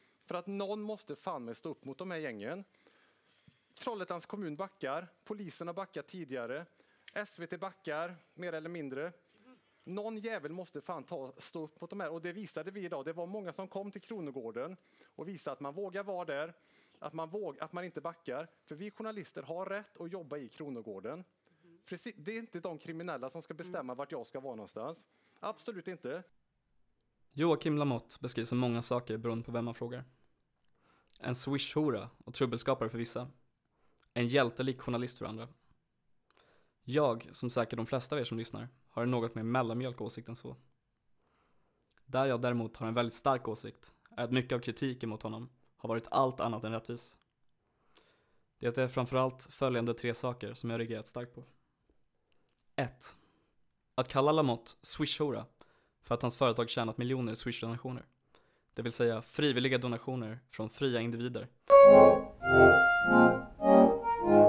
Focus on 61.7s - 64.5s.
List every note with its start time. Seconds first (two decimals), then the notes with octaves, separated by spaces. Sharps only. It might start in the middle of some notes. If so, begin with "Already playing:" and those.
Already playing: C#5
61.83 F2 D#3 G#3 C4
62.42 F2 C3 D#3 F5
63.02 A#2 F3 G#3 C4
63.61 A#2 G3 A#3 C#4 D#5
64.01 A#4
64.20 G#2 D#3 G#3 F4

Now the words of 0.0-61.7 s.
För att någon måste fan med stå upp mot de här gängen. Trollhättans kommun backar, polisen har backat tidigare, SVT backar mer eller mindre. Någon jävel måste fan ta, stå upp mot de här och det visade vi idag. Det var många som kom till Kronogården och visade att man vågar vara där, att man, våg, att man inte backar. För vi journalister har rätt att jobba i Kronogården. Precis, det är inte de kriminella som ska bestämma vart jag ska vara någonstans. Absolut inte. Joakim Lamotte beskrivs som många saker beroende på vem man frågar. En swish-hora och trubbelskapare för vissa. En hjältelik journalist för andra. Jag, som säkert de flesta av er som lyssnar, har en något mer mellanmjölk åsikt än så. Där jag däremot har en väldigt stark åsikt är att mycket av kritiken mot honom har varit allt annat än rättvis. Det är framförallt följande tre saker som jag reagerat starkt på. 1. Att kalla Lamotte swish-hora för att hans företag tjänat miljoner i Swish-donationer. Det vill säga frivilliga donationer från fria individer